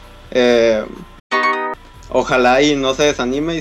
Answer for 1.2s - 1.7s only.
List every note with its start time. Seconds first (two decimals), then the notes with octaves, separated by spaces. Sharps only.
1.31 B3 D#4 G4 C#6
1.43 C#6
1.53 D#6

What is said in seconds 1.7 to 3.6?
ojalá y no se desanime y